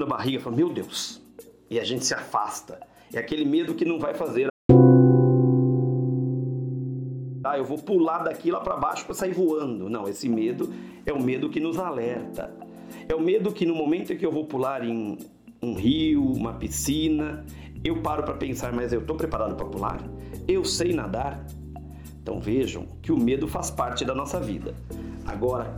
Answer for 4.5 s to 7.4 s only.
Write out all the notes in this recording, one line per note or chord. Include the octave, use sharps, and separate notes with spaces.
C3 C4 D4 F4 F#4 B4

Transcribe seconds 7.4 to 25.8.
ah, eu vou pular daqui lá para baixo para sair voando. Não, esse medo é o medo que nos alerta. É o medo que no momento em que eu vou pular em um rio, uma piscina, eu paro para pensar, mas eu estou preparado para pular? Eu sei nadar? Então vejam que o medo faz parte da nossa vida. Agora,